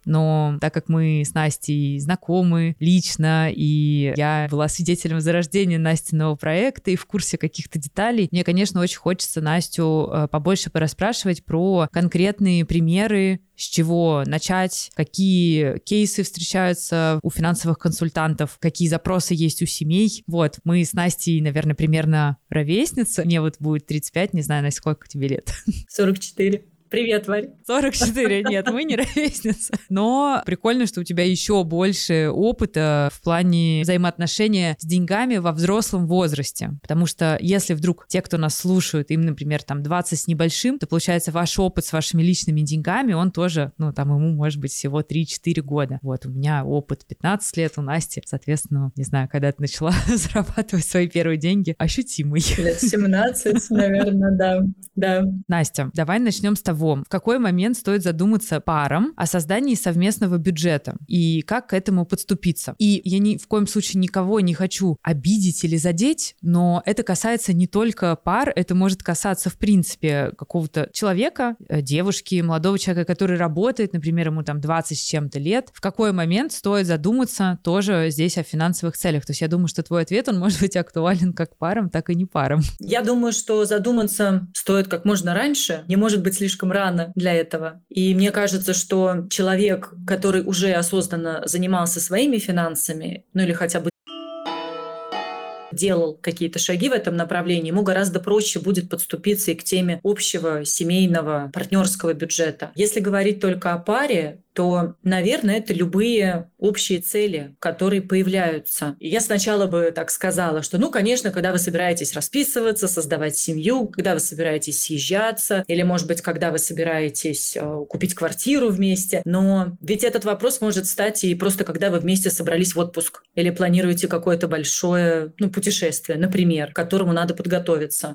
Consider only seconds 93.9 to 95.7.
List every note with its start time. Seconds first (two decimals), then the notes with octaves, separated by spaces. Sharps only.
94.07 D4 E4 E5
94.46 E3 A#4 B4 E5 A5 E6
95.12 F#4 G#4 A5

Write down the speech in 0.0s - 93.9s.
Но так как мы с Настей знакомы лично, и я была свидетелем зарождения Насти Настиного проекта и в курсе каких-то деталей. Мне, конечно, очень хочется Настю э, побольше порасспрашивать про конкретные примеры, с чего начать, какие кейсы встречаются у финансовых консультантов, какие запросы есть у семей. Вот, мы с Настей, наверное, примерно ровесницы. Мне вот будет 35, не знаю, на сколько тебе лет. 44. Привет, Варь. 44, нет, мы не ровесницы. Но прикольно, что у тебя еще больше опыта в плане взаимоотношения с деньгами во взрослом возрасте. Потому что если вдруг те, кто нас слушают, им, например, там 20 с небольшим, то получается ваш опыт с вашими личными деньгами, он тоже, ну, там ему может быть всего 3-4 года. Вот, у меня опыт 15 лет, у Насти, соответственно, не знаю, когда ты начала зарабатывать свои первые деньги, ощутимый. Лет 17, наверное, да. да. Настя, давай начнем с того, того, в какой момент стоит задуматься парам о создании совместного бюджета и как к этому подступиться. И я ни в коем случае никого не хочу обидеть или задеть, но это касается не только пар, это может касаться, в принципе, какого-то человека, э, девушки, молодого человека, который работает, например, ему там 20 с чем-то лет. В какой момент стоит задуматься тоже здесь о финансовых целях? То есть я думаю, что твой ответ, он может быть актуален как парам, так и не парам. Я думаю, что задуматься стоит как можно раньше, не может быть слишком рано для этого. И мне кажется, что человек, который уже осознанно занимался своими финансами, ну или хотя бы